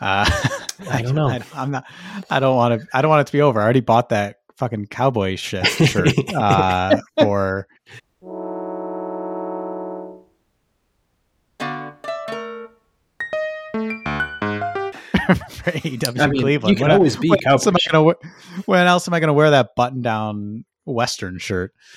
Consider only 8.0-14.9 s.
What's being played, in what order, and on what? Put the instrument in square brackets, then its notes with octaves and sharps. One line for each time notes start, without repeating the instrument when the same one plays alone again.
[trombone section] F#3 D#4 E4 A4
[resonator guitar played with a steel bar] D3 B3 F#4 D5 F5
D5 E5
A3 A#4
[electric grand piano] A#6
D#5
A3
D7
D2
F#6
G#2
F5
G4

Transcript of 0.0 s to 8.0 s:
Uh, I don't know. I, am not. I don't want to. I don't want it to be over. I already bought that fucking cowboy shit shirt uh, for,